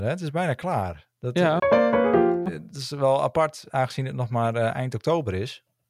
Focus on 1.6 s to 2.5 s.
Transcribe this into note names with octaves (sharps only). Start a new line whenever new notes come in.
C#5
A#3 C5 D5
A#3 B4 C#5
G#4
F3 F4 G4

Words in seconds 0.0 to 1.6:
Hè? Het is bijna klaar. Dat, Ja.